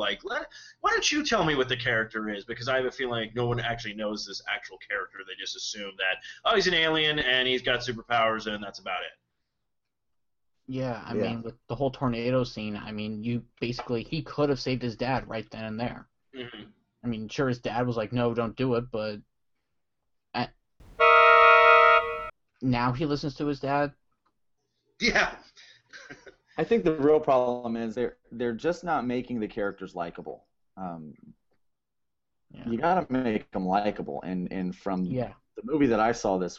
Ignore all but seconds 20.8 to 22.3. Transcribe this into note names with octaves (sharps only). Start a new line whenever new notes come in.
A#4 D#5 E5 C#6 D#6 F6